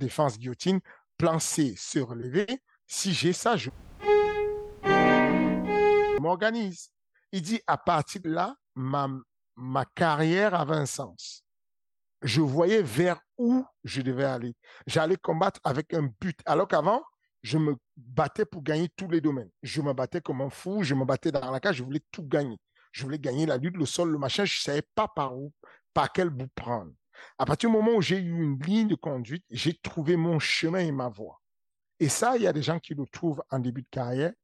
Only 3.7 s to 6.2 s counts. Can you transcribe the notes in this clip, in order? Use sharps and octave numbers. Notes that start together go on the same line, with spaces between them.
G#4
D3 F#3 B3 D#4 G4
G#4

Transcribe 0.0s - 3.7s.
défense, guillotine, plan C, se relever. Si j'ai ça, je